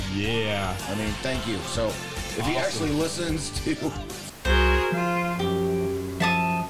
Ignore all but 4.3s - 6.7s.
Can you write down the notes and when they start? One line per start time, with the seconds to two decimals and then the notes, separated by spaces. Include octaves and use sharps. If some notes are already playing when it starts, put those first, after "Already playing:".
4.45 C2 F#4 G#4 A#4 C5
4.92 F3 F4
5.39 F#2 G4
6.20 F3 E5 A5 D#6